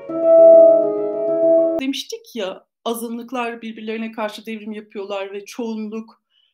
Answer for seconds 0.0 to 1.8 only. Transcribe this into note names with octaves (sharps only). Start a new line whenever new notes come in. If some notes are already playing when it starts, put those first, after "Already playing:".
Already playing: A#4 C#5
E4
E5
G#3
D#4
G#3
G#4
E5
A#4
E4
E4
C#5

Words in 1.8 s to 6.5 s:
demiştik ya azınlıklar birbirlerine karşı devrim yapıyorlar ve çoğunluk